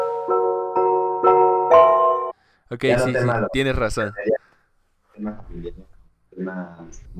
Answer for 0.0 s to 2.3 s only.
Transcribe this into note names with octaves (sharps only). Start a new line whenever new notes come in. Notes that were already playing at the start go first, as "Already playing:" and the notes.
Already playing: A#4 C#5 F#5 A#5
F#4 A#4 C#5 F#5 A#5
F#4 A#4 C#5 F#5 A#5
F#4 A#4 C#5 F#5 A#5
B4 E5 G#5 C6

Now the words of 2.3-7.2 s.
Ok, ya sí, sí, malo. tienes razón. Tema familiar, tema,